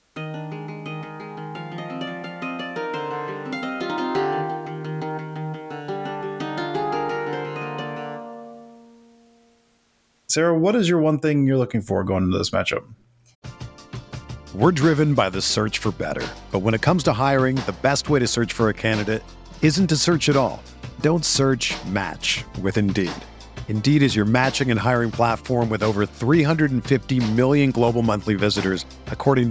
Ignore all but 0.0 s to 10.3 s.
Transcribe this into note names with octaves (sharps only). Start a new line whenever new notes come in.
D#3 D#5
D4
G#3
G#3
D#3 D#5
D#3
G#3
D#3
F3 F5
F3
D#5
C4
D5
F3
F3 F5
C4 D#5
C4 D5
D#4 A#4
D3 C5
D3
G3
C4
F5
C4 D#5
G3 F4
D#4
C4 F4
D3 G4
D#3
D#3
D#3
D#3
D#3
D#3
D#3
D#3
D3
G3
D4
G3
D3 D#4
D4 F4
G3 G#4
D4 A#4
D3 A#4
D3
C5
D3
D#5
A#3
A#3 D5
D3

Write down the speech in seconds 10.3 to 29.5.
Sarah, what is your one thing you're looking for going into this matchup? We're driven by the search for better. But when it comes to hiring, the best way to search for a candidate isn't to search at all. Don't search match with Indeed. Indeed is your matching and hiring platform with over 350 million global monthly visitors, according